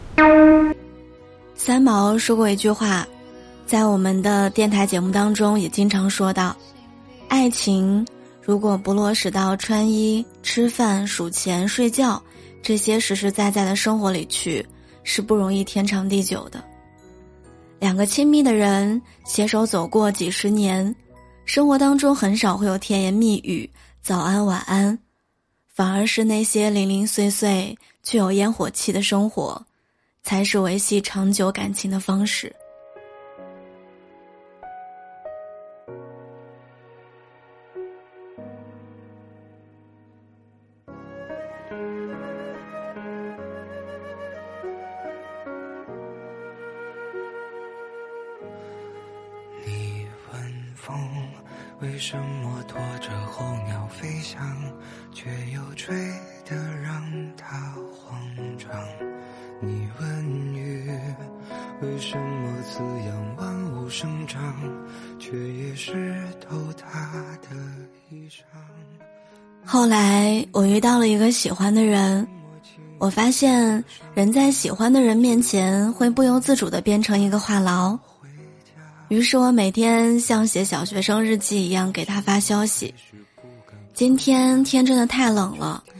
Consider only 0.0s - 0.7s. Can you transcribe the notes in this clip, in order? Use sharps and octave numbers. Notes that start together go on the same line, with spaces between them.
D#4